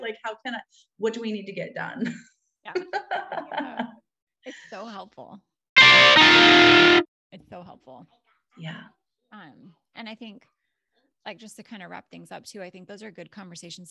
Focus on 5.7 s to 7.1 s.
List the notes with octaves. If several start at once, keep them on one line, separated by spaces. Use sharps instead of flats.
C5 D5
D#4 F4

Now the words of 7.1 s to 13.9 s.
It's so helpful. Yeah. Um, and I think like just to kind of wrap things up too, I think those are good conversations